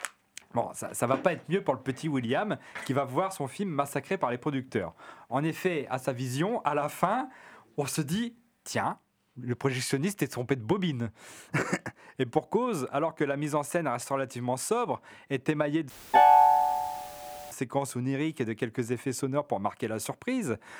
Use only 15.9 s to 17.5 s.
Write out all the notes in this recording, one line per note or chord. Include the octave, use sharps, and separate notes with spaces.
D5 F#5 G#5 A5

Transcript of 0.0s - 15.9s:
Bon, ça, ça va pas être mieux pour le petit William qui va voir son film massacré par les producteurs. En effet, à sa vision, à la fin, on se dit tiens, le projectionniste est trompé de bobine. et pour cause, alors que la mise en scène reste relativement sobre, est émaillée de